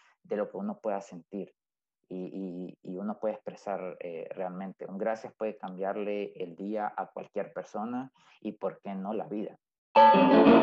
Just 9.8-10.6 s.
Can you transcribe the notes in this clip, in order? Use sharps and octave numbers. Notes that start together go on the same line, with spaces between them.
C#5 A5
F2 G3
F3 A3 C#4
C#3 G3 A#3 E4 G#4 A#4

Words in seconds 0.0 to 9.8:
de lo que uno pueda sentir y, uno puede expresar eh, realmente. Un gracias puede cambiarle el día a cualquier persona y por qué no la vida.